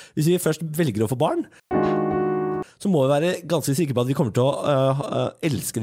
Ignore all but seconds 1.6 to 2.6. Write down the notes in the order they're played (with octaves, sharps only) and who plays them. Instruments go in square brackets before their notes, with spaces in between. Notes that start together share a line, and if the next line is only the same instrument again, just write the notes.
[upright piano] D#3 G#3 D4 F4 [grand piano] F#4
[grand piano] F#4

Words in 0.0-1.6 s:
hvis vi først velger å få barn,